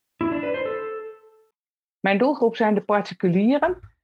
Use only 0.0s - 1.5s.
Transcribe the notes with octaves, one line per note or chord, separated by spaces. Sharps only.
E4
D4
B4
C5
A4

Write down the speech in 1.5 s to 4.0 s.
Mijn doelgroep zijn de particulieren.